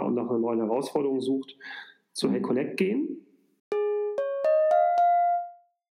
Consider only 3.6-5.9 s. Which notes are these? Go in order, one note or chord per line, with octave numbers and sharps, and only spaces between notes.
G#4
C#5
D#5
F5
F5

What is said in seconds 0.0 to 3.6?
und nach einer neuen Herausforderung sucht, zu Hey Connect gehen